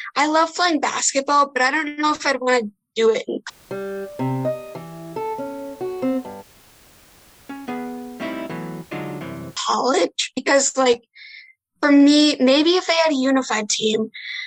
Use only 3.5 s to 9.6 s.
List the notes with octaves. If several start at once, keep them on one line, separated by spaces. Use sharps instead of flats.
G3
C3
D#5
E3
A4
C#4
F#4
C4
G2
C#4
B3 G#4 B4
G3 A3 C4 D#4 E4 E5
E3 F#3 A3 B3
D3 F#3 G#3 D4 D#4 F4
C2 F#2 C3 E3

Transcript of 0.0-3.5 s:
I love playing basketball, but I don't know if I'd want to do it in